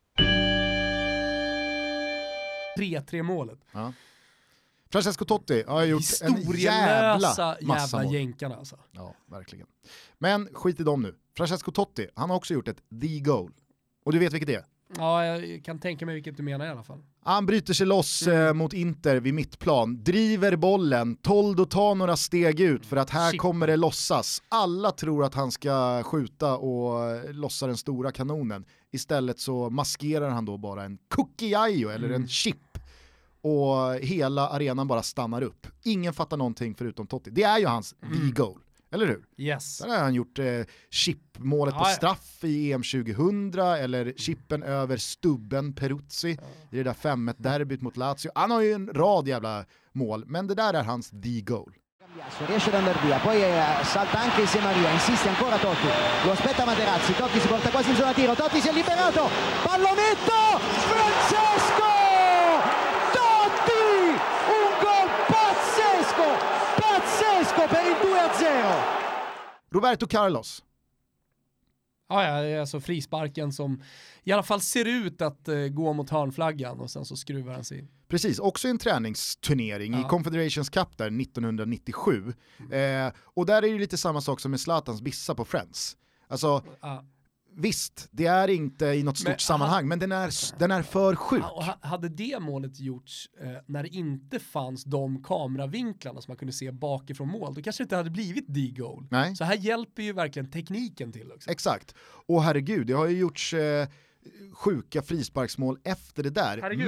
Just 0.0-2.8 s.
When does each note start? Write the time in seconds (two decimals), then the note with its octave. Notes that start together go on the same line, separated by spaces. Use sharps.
0.18 G#1 D#3 F#3 D4 D5 G5 G#6 F#7